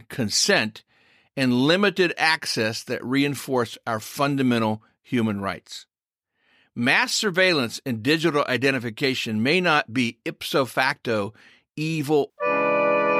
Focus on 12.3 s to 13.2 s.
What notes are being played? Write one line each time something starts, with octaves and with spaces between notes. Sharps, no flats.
C#3 E3 G#3 D4 B4 D5